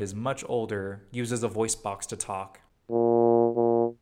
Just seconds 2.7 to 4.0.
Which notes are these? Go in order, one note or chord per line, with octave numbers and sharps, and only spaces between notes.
A#2
A#2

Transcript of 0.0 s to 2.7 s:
is much older, uses a voice box to talk,